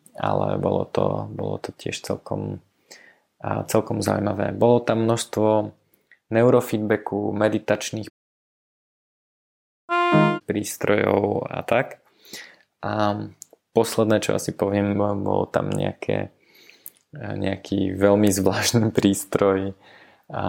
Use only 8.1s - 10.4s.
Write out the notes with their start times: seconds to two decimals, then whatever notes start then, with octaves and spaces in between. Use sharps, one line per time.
9.90 F4
10.12 D#3 G#3 D#4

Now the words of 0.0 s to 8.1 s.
ale bolo to, bolo to tiež celkom, celkom zaujímavé. Bolo tam množstvo neurofeedbacku, meditačných